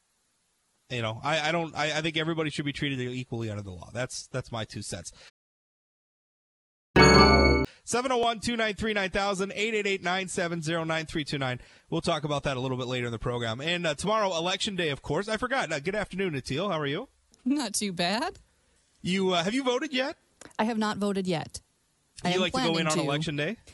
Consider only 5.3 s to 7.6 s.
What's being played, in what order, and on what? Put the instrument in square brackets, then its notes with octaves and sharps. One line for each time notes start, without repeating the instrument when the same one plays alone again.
[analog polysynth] C#2 C#7 [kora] D3 F#3
[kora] C3 D4